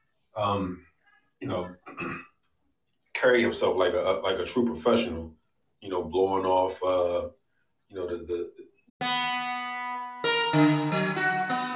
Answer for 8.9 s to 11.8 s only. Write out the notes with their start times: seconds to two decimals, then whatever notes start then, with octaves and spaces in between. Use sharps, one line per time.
9.01 B3
10.24 A#4
10.53 D3
10.92 F#3
11.16 F#4
11.50 B3